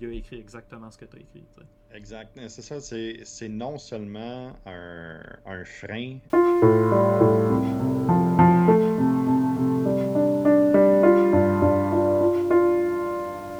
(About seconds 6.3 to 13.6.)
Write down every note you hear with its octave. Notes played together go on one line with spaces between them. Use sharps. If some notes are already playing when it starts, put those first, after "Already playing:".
F4
A2
G3
A2
C2
C3
F3
F3
A3
C3
C3
C3
G3
D4
D4
G3
F4
G2
G2
F4
F4
F4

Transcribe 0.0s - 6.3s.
a écrit exactement ce que tu as écrit. Exact. C'est ça, c'est non seulement un, frein,